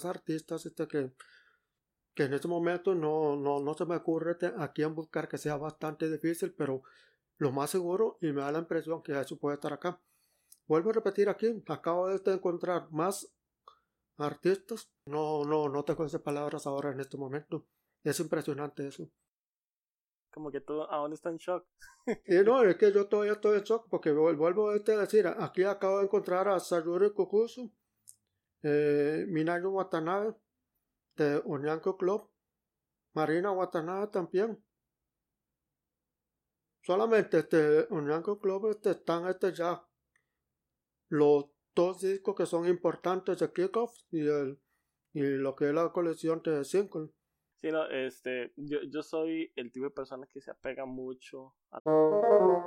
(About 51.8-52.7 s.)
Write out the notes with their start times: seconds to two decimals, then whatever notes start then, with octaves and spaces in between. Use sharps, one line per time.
51.86 D#3
52.11 G#3
52.22 A#3
52.31 G#3
52.39 F#3
52.48 F3